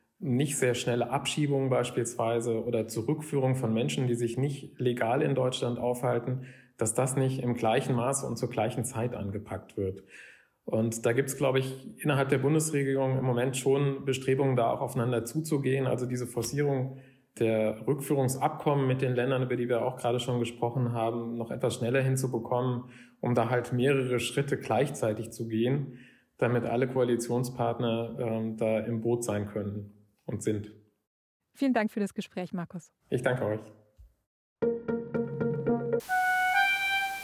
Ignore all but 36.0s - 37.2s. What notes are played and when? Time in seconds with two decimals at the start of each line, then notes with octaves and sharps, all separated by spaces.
36.10 F#5
36.54 G5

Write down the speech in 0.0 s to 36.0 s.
nicht sehr schnelle Abschiebung beispielsweise oder Zurückführung von Menschen, die sich nicht legal in Deutschland aufhalten, dass das nicht im gleichen Maße und zur gleichen Zeit angepackt wird. Und da gibt es, glaube ich, innerhalb der Bundesregierung im Moment schon Bestrebungen, da auch aufeinander zuzugehen. Also diese Forcierung der Rückführungsabkommen mit den Ländern, über die wir auch gerade schon gesprochen haben, noch etwas schneller hinzubekommen, um da halt mehrere Schritte gleichzeitig zu gehen damit alle Koalitionspartner ähm, da im Boot sein können und sind. Vielen Dank für das Gespräch, Markus. Ich danke euch.